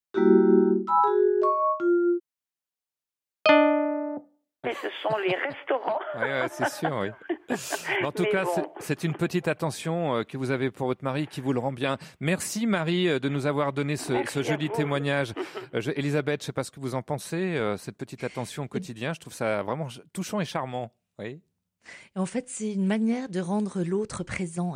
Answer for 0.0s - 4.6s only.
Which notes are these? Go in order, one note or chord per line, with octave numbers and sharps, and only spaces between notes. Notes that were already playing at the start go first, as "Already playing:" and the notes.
G3 A#3 E4 F#4 G4
G#5 B5 E6
F#4 G#4
D#5 C#6
F4
D4 D#5